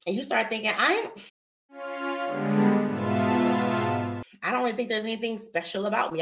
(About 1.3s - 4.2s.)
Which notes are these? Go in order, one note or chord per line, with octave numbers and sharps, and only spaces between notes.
C#4 F4 F6
D3 G3 G#3 B3 D4
G#2 B2 B3 F4 E5 A5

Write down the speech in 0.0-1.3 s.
And you start thinking, I